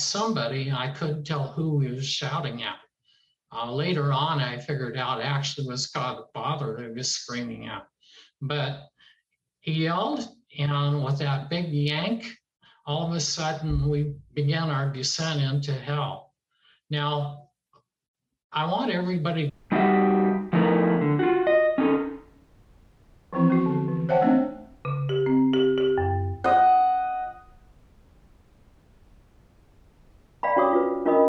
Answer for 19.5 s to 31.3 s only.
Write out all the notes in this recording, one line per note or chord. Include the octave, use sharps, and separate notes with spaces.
G3 D#4 F#4 G4 E5
F3 A3 B3 D#4 E4 A#4
D3
F4 F#4
D#5
C#4 D#4 A4
E3 F3 C4 E4
B3 F#4
D3
E3
C5 C#5 E5 F#5 G5 A5
A3 A#3 C4 D4 D#4 C5
C#3
G4
C4
G4
G4
F#2
D#5 F#5
D5 F5 G5 B5
C#4 F#4 C#5 D6 D#6
F4 B4
C#4 F4 A#4 D#5 B5 D#6